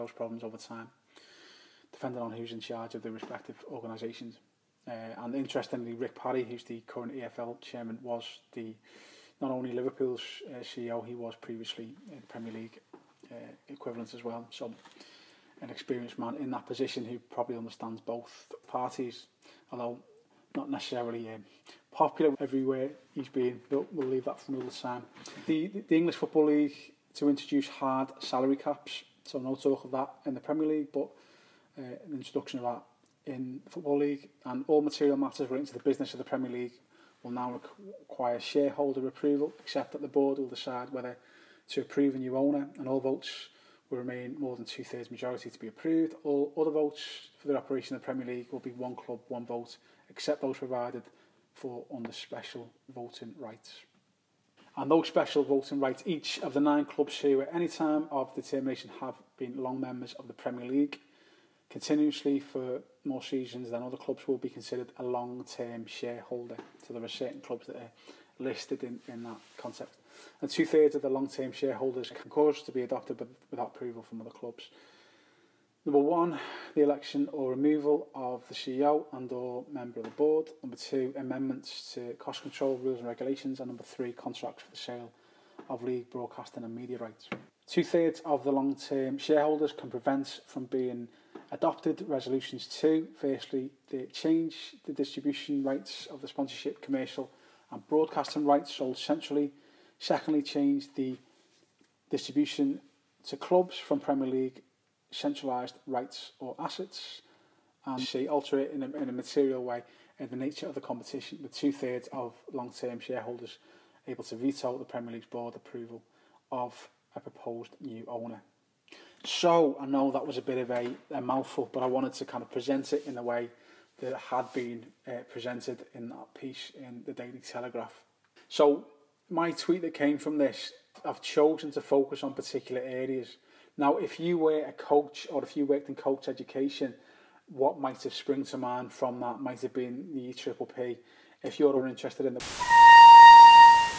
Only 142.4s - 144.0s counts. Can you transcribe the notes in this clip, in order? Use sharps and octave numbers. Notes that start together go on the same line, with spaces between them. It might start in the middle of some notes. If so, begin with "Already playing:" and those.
A#5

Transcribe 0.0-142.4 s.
those problems over time, depending on who's in charge of the respective organisations. Uh, and interestingly, Rick Parry, who's the current EFL chairman, was the not only Liverpool's uh, CEO, he was previously in the Premier League uh, equivalents as well. So an experienced man in that position who probably understands both parties, although not necessarily um, popular everywhere he's been, but we'll leave that for another time. The, the English Football League to introduce hard salary caps, so no talk of that in the Premier League, but uh, an introduction of that in the Football League, and all material matters relating to the business of the Premier League will now require shareholder approval, except that the board will decide whether to approve a new owner, and all votes will remain more than two-thirds majority to be approved. All other votes for the operation of the Premier League will be one club, one vote, except those provided for under special voting rights. And those special voting rights, each of the nine clubs who at any time of determination have been long members of the Premier League, continuously for more seasons than other clubs will be considered a long-term shareholder. So there are certain clubs that are listed in, in that concept and two thirds of the long term shareholders concurs to be adopted without approval from other clubs. Number one, the election or removal of the CEO and or member of the board. Number two, amendments to cost control rules and regulations. And number three, contracts for the sale of league broadcasting and media rights. Two thirds of the long term shareholders can prevent from being adopted resolutions two. Firstly, the change the distribution rights of the sponsorship, commercial and broadcasting rights sold centrally Secondly, change the distribution to clubs from Premier League centralised rights or assets and see alter it in a, in a material way in the nature of the competition with two thirds of long term shareholders able to veto the Premier League's board approval of a proposed new owner. So I know that was a bit of a, a mouthful, but I wanted to kind of present it in a way that had been uh, presented in that piece in the Daily Telegraph. So my tweet that came from this, I've chosen to focus on particular areas. Now, if you were a coach or if you worked in coach education, what might have sprung to mind from that might have been the Triple P. If you're interested in the